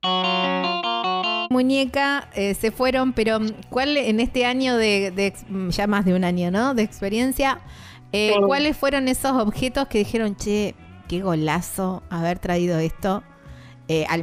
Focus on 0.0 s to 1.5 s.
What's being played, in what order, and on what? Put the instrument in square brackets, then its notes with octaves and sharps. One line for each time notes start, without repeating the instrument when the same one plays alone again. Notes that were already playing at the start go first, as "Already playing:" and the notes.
[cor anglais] F#3 [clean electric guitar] F#4
[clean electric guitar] F4
C#4
F4
[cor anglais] A#3 [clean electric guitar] F4
[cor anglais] F#3 [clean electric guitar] F#4
[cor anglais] A3 [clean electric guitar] F4